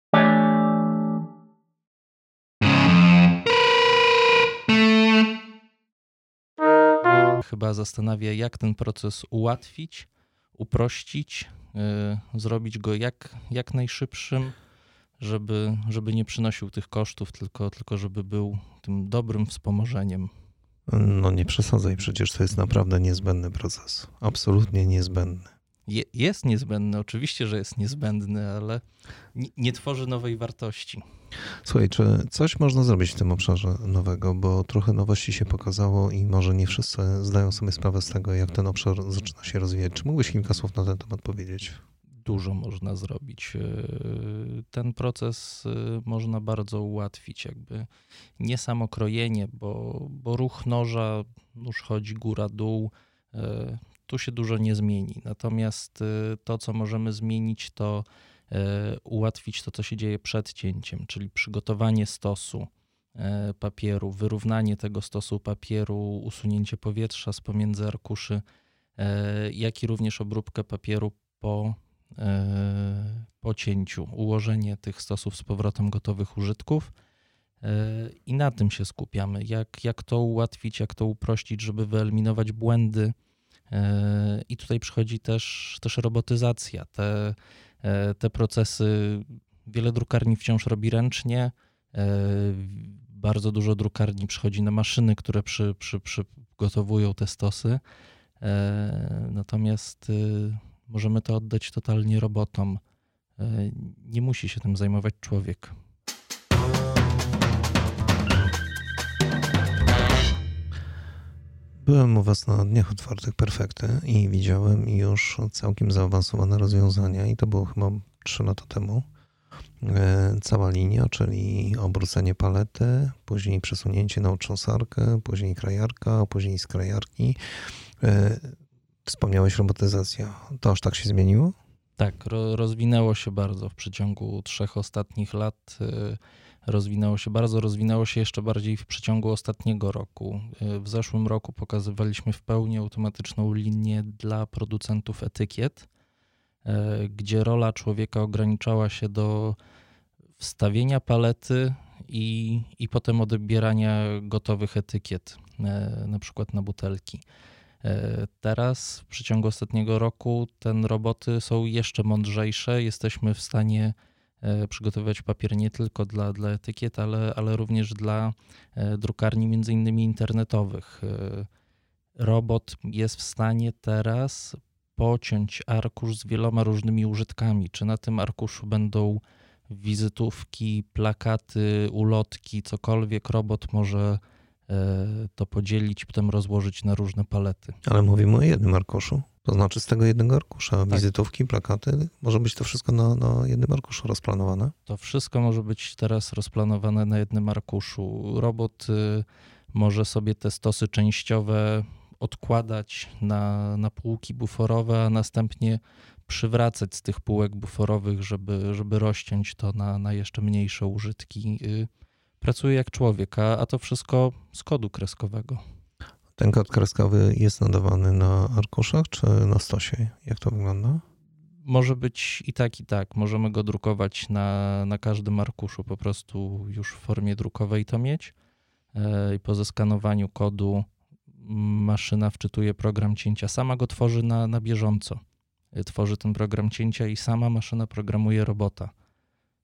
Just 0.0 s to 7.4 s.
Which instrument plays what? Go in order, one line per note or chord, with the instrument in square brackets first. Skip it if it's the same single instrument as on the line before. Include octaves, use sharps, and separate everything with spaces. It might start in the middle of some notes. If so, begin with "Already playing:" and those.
[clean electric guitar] E3 A3 D4 G4 C#5 D5
[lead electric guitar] G#2 C#3
F2
A#4 B4
A3
[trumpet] D#4 [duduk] A#4
[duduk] B2 [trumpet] F4